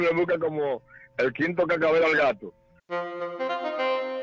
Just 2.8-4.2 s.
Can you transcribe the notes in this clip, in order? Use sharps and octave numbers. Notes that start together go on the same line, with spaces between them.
F3
F3
C4
F4
D#4
C4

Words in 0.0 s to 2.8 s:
le busca como el quinto cacabel al gato.